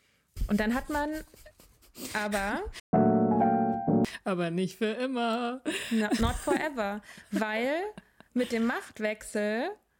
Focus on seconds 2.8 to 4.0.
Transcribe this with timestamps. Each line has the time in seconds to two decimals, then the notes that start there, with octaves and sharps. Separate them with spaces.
2.93 A#2 F#3 A3 D4 E5 F#5
3.31 G#5
3.40 F5 G5
3.87 A#2 F#3 A3 D4